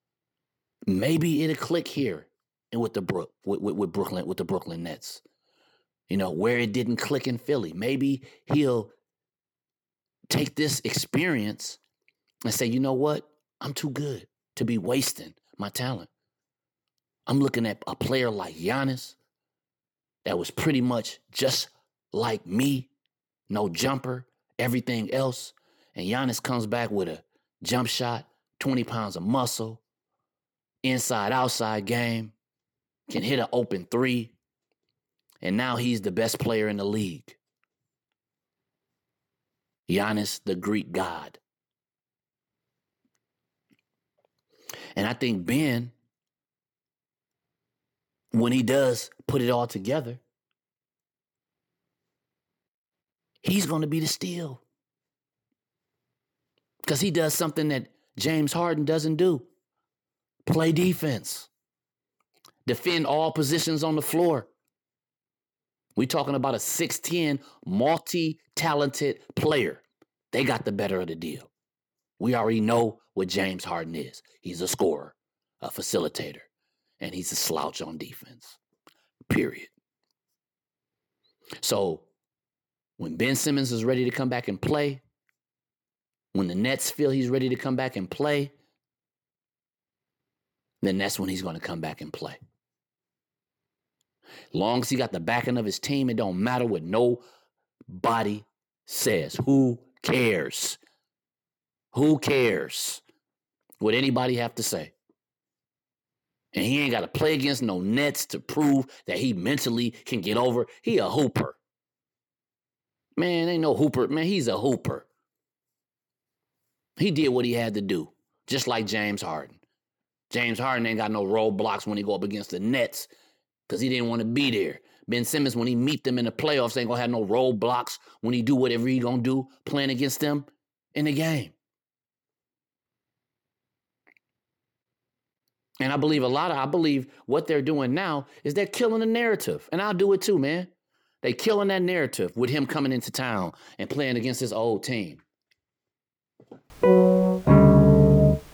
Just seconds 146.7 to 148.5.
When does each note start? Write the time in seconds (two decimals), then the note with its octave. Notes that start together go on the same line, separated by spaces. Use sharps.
146.83 F#3 B4
147.47 D2 C#3 G3 A4 D#5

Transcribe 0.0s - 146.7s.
Maybe it'll click here and with the Brook, with, with, with Brooklyn, with the Brooklyn Nets. You know, where it didn't click in Philly. Maybe he'll take this experience and say, you know what? I'm too good to be wasting my talent. I'm looking at a player like Giannis that was pretty much just like me, no jumper, everything else. And Giannis comes back with a jump shot, 20 pounds of muscle, inside outside game, can hit an open three. And now he's the best player in the league. Giannis, the Greek god. And I think Ben, when he does put it all together, he's going to be the steal. Because he does something that James Harden doesn't do play defense, defend all positions on the floor. We're talking about a 6'10, multi talented player. They got the better of the deal. We already know what James Harden is he's a scorer, a facilitator, and he's a slouch on defense, period. So when Ben Simmons is ready to come back and play, when the Nets feel he's ready to come back and play, then that's when he's going to come back and play. Long as he got the backing of his team, it don't matter what nobody says. Who cares? Who cares what anybody have to say? And he ain't got to play against no Nets to prove that he mentally can get over. He a hooper. Man, ain't no hooper. Man, he's a hooper. He did what he had to do, just like James Harden. James Harden ain't got no roadblocks when he go up against the Nets because he didn't want to be there. Ben Simmons, when he meet them in the playoffs, ain't gonna have no roadblocks when he do whatever he gonna do playing against them in the game. And I believe a lot of I believe what they're doing now is they're killing the narrative. And I'll do it too, man. They killing that narrative with him coming into town and playing against his old team.